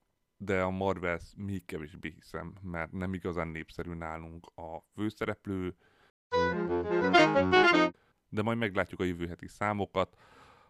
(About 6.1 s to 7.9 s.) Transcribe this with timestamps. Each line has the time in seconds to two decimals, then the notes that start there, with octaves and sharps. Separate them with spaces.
6.32 F2 B4
6.49 F3 G#3
6.66 F2
6.84 F3 G#3
7.01 F#2 B4
7.13 F4
7.17 D#3 D#4
7.20 G#3
7.35 F#2 C#4
7.51 D#3 G#3 F#4
7.62 F4
7.69 F2 D#4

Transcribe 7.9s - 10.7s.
de majd meglátjuk a jövő heti számokat,